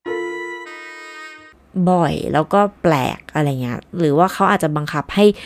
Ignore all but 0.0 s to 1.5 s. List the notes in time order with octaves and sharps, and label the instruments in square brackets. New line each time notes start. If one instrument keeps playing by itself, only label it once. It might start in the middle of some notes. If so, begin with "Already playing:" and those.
[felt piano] F4 A4 A#4 [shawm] B5
[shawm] D#4